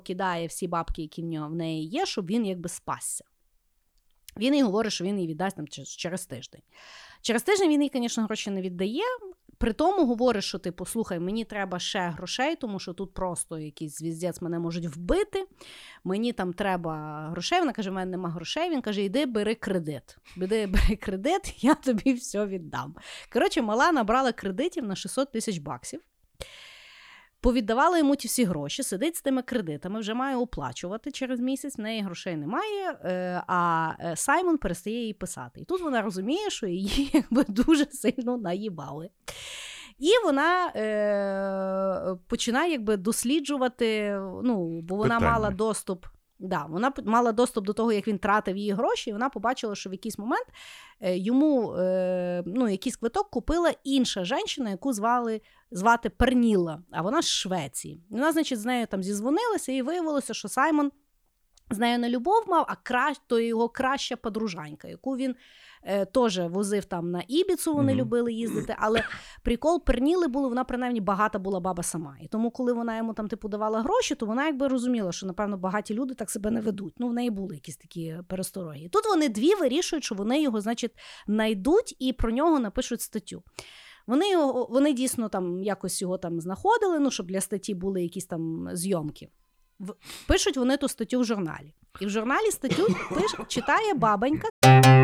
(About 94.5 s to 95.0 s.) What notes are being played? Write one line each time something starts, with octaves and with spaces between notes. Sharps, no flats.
C3
C3